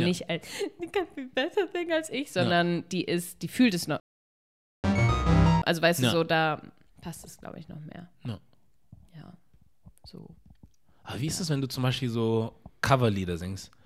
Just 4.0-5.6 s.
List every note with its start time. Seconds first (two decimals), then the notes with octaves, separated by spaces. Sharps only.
4.84 F#2 G3
4.95 A#2 C#7
5.09 B1 D#6
5.26 C2 G2 E3
5.43 E3 A#5